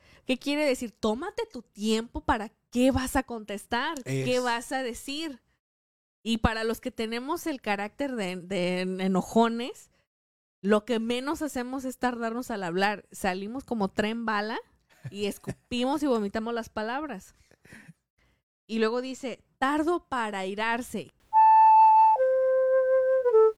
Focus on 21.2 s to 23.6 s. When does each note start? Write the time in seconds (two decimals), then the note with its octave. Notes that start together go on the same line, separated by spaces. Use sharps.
21.34 A5
22.18 C5
23.24 B4
23.32 A4